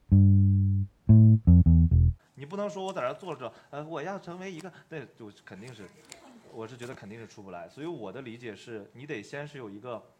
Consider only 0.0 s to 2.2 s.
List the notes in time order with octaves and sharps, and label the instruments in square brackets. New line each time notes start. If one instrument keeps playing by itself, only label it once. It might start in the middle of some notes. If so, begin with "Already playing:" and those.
[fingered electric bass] G2
A2
F2
E2
E1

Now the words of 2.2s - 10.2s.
你不能说我在这坐着，呃，我要成为一个，那就肯定是，我是觉得肯定是出不来。所以我的理解是你得先是有一个